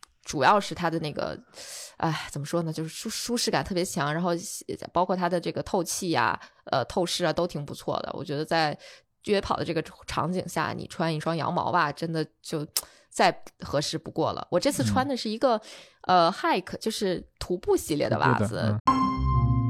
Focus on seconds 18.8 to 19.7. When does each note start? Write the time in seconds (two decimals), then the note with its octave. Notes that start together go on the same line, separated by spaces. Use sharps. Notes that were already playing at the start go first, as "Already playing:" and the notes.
18.87 C4 C6
19.02 G3
19.17 C2
19.32 A#2
19.47 C4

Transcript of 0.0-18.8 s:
主要是它的那个，哎，怎么说呢，就是舒舒适感特别强，然后包括它的这个透气呀、呃透湿啊都挺不错的。我觉得在越野跑的这个场景下，你穿一双羊毛袜，真的就再合适不过了。我这次穿的是一个、呃 hike，就是徒步系列的袜子。